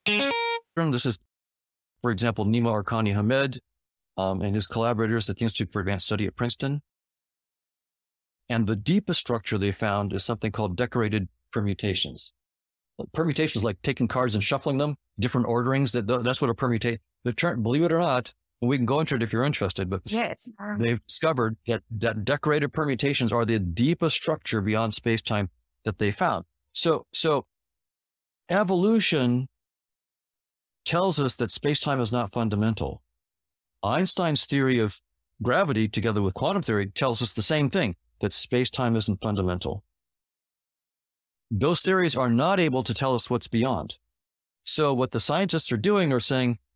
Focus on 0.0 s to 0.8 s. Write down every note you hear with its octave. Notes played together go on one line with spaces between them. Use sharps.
G#3
C#4
A#4